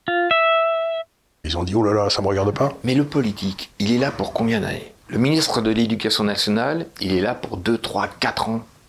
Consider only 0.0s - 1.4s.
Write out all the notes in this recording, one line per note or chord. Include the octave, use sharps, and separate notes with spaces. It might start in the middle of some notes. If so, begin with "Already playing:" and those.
F4
E5